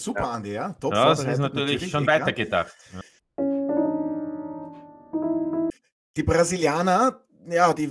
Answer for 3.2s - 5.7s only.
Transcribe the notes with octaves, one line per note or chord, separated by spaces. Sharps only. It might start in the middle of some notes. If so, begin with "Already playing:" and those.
C#4
D4
D#4
D4
D#4
E4
E4